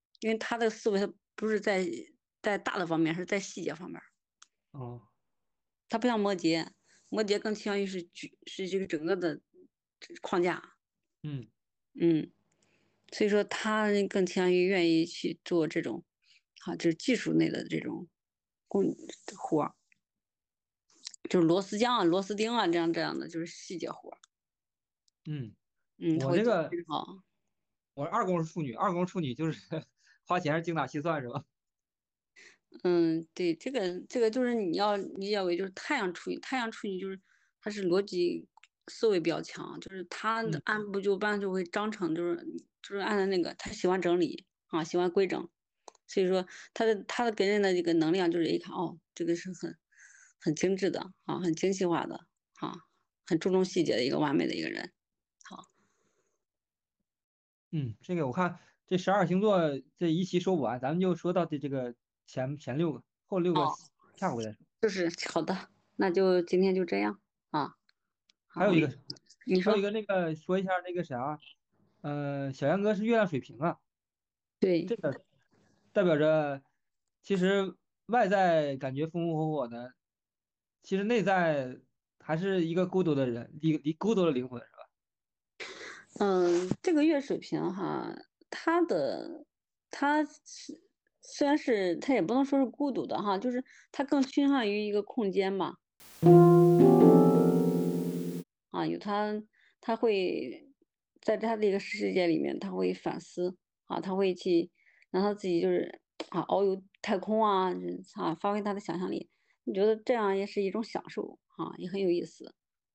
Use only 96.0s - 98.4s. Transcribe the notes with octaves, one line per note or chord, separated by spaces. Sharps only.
E3 F4
B3 C#4 F#4 G4
F3 C4 C#4 D#4 A4
A#4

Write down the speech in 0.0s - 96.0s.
因为他的思维他不是在在大的方面，是在细节方面。哦他不像摩羯，摩羯更倾向于是局是这个整个的框架，嗯嗯，所以说他更倾向于愿意去做这种，啊，就是技术类的这种工活儿。就是螺丝匠啊、螺丝钉啊，这样这样的，就是细节活儿。嗯，嗯，我这个常好。我二宫是处女，二宫处女就是花钱是精打细算是吧？嗯，对，这个这个就是你要理解为就是太阳处女，太阳处女就是他是逻辑思维比较强，就是他嗯按部就班就会章程，就是就是按照那个他喜欢整理啊，喜欢规整，所以说他的他的给人的这个能量就是一看哦，这个是很很精致的啊，很精细化的啊，很注重细节的一个完美的一个人。好，嗯，这个我看这十二星座这一期说不完，咱们就说到这这个前前六个，后六个哦，下回再说。就是好的，那就今天就这样啊。还有一个，你说一个那个说一下那个啥，呃，小杨哥是月亮水瓶啊，对。这个代表着其实外在感觉风风火火的，其实内在还是一个孤独的人，一一孤独的灵魂是吧？嗯，这个月水瓶哈，他的他是虽然是他也不能说是孤独的哈，就是他更倾向于一个空间嘛，